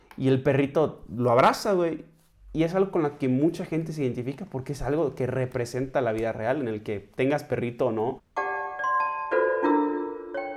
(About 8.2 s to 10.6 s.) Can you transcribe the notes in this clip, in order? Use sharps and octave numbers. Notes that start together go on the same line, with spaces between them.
G4 D5 F#5 A5 D6
D5 C6
A5
F4 F#4 A4 B4 C5 D5
D4 E4 F4 A#4 D6 E6
C#5 G5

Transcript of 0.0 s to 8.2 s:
y el perrito lo abraza, güey. Y es algo con lo que mucha gente se identifica porque es algo que representa la vida real, en el que tengas perrito o no,